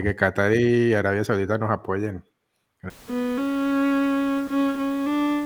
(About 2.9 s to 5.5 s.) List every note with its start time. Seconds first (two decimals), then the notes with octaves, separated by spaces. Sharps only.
3.09 B3
3.37 C#4
4.50 C#4
4.78 C#4
5.06 D4